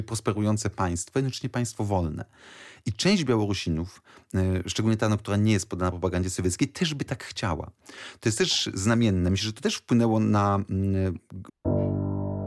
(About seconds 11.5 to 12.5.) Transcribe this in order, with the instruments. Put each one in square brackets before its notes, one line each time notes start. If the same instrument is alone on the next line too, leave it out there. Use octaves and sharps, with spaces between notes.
[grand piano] G1 G2 D3